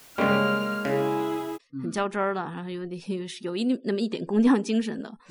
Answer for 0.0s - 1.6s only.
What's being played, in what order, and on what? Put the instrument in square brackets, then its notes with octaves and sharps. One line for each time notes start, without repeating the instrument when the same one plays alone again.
[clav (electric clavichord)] C#3 G3 [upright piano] G#3 A#3 C#4 [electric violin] F6
[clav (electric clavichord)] C#3 [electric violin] E4 G#4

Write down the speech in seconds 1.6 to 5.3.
很较真儿的，然后有点有有一那么一点工匠精神的，